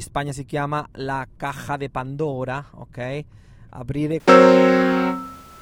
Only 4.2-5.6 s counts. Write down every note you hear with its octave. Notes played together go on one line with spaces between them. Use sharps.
F#3 C4 A#4 C5 C#5 E6